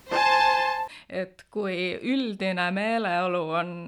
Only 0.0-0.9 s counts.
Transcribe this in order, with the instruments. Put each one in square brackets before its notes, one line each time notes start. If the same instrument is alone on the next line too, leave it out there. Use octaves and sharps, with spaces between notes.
[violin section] C5 A5 [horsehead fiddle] G#5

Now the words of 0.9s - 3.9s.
et kui üldine meeleolu on